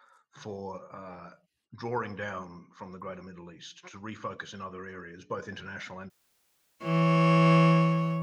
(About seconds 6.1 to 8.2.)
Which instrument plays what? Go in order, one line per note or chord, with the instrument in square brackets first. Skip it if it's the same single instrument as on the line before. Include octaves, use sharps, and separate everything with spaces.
[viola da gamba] E3 C#5